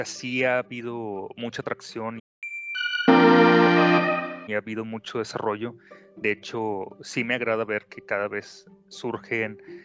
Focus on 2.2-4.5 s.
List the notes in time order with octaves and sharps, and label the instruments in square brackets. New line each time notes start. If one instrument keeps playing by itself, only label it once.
[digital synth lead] D7
[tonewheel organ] F#6
[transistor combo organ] F3 D4 G5 [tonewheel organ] A#3 A#4 [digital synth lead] C4
[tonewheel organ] D#5